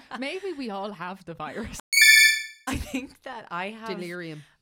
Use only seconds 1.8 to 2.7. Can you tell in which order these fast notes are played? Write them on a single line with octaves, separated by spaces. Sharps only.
C#7 D7 A6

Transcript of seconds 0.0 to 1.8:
Maybe we all have the virus.